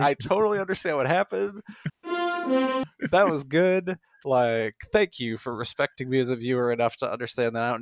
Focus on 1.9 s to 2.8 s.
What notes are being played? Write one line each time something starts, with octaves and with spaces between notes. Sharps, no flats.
F4
C4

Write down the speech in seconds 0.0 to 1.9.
I totally understand what happened.